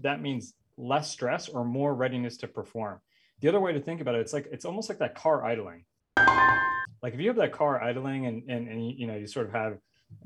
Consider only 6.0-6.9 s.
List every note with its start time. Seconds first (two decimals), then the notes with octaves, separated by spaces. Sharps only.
6.17 G6
6.27 C6
6.38 A6
6.49 C6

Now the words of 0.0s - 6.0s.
That means less stress or more readiness to perform. The other way to think about it, it's like it's almost like that car idling.